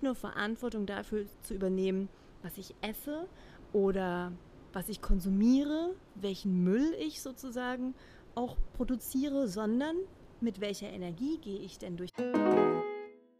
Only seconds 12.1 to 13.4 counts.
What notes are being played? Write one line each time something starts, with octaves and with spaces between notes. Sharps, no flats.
B3
G#3 D#4
F#4
E2
G#4